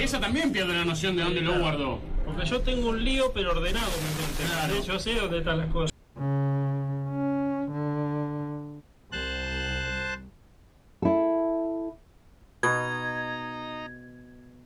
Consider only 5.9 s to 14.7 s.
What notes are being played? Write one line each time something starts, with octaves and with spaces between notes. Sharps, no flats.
C#3
C#4
D3
C2 C5 A5 F#6
E4 A4
B2 D#4 A#5 G#6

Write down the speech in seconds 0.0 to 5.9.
Y ella también pierde la noción de dónde Sí, lo claro. guardó. Porque yo tengo un lío pero ordenado. Yo sé dónde están las cosas.